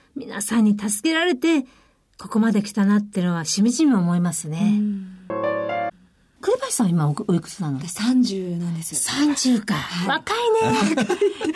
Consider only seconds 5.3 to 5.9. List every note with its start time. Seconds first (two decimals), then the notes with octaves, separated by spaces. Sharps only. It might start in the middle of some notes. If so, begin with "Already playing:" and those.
Already playing: A2 F#3 A3 C5 C#5
5.44 D5
5.69 F5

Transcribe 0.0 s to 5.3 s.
皆さんに助けられて、ここまで来たなっていうのはしみじみ思いますね。